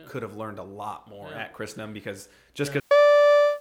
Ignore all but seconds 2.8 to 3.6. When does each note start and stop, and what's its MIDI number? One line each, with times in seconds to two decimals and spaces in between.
2.91 3.52 74